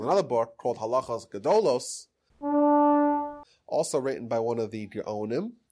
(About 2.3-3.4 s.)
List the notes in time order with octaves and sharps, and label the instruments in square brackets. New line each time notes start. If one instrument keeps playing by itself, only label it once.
[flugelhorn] D4